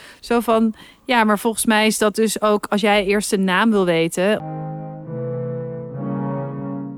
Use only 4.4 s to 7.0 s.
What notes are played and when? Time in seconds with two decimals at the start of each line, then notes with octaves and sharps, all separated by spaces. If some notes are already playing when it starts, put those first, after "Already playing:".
Already playing: D#3 G#3 C4
5.03 C3 E3 A3
5.92 C#3 E3 G3 A#3 C#4